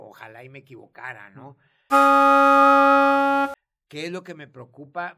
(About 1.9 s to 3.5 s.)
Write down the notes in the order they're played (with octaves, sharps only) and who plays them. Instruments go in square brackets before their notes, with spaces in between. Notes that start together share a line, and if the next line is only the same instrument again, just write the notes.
[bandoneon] C#4 [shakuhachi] D#6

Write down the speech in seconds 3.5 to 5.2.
¿Qué es lo que me preocupa?